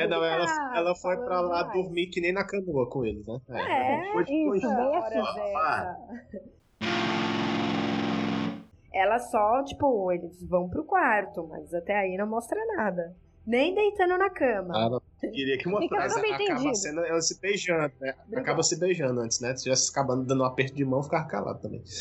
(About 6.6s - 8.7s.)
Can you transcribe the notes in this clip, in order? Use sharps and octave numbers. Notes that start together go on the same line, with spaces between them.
A2 F3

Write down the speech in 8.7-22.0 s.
Ela só, tipo, eles vão pro quarto, mas até aí não mostra nada. Nem deitando na cama. Ela, queria que Fica mostrasse. mas acaba sendo ela se beijando, né? Acaba se beijando antes, né? Se tivesse acabando dando um aperto de mão, ficava calado também.